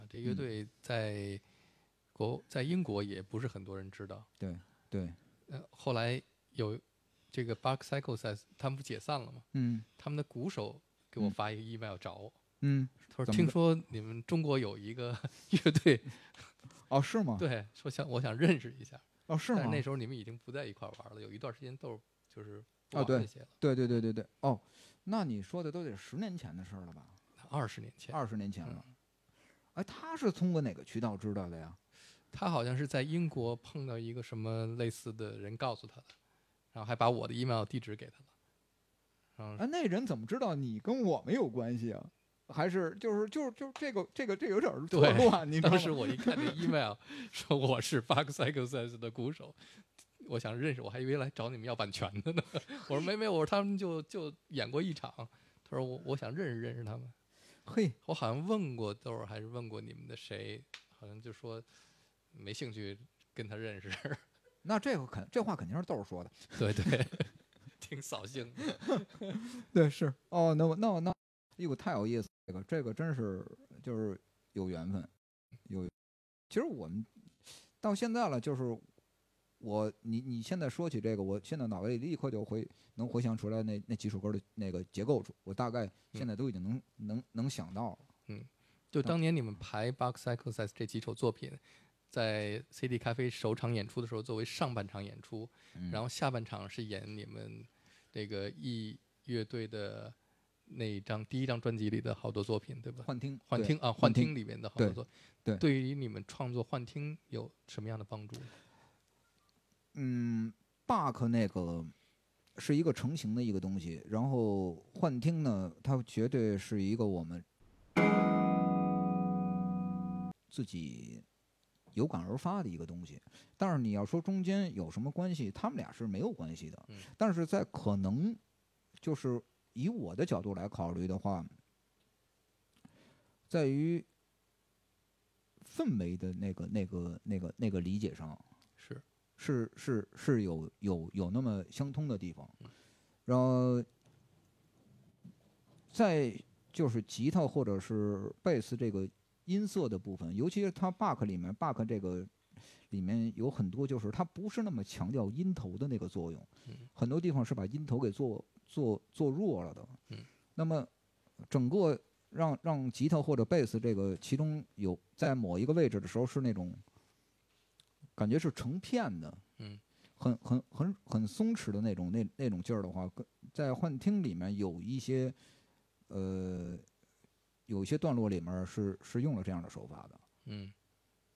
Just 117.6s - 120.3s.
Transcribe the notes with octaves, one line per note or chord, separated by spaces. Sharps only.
F#2 E3 G#3 B3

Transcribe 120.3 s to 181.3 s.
自己有感而发的一个东西。但是你要说中间有什么关系，他们俩是没有关系的。嗯但是在可能就是以我的角度来考虑的话，在于氛围的那个、那个、那个、那个理解上，是，是是是有有有那么相通的地方，然后在就是吉他或者是贝斯这个 音色的部分，尤其是它 Bach 里面 Bach 这个 里面有很多就是它不是那么强调音头的那个作用，很多地方是把音头给做做做弱了的。嗯，那么整个让让吉他或者贝斯这个其中有在某一个位置的时候是那种感觉是成片的，嗯，很很很很松弛的那种那那种劲儿的话，跟在幻听里面有一些呃有一些段落里面是是用了这样的手法的，嗯。